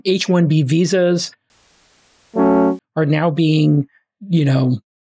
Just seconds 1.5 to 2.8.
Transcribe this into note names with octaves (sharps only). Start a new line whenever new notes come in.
F#3 A3 C#4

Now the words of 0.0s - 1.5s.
H 1B visas